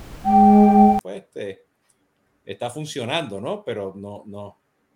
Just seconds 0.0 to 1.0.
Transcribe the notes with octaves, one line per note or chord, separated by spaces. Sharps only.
G#3 G5